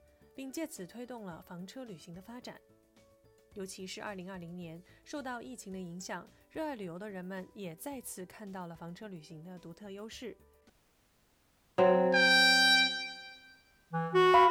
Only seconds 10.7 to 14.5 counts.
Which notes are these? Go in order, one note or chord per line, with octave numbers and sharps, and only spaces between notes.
F#3 C4
G5
E3
F#4
F5 B5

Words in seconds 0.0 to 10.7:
并借此推动了房车旅行的发展。尤其是2020年，受到疫情的影响，热爱旅游的人们也再次看到了房车旅行的独特优势。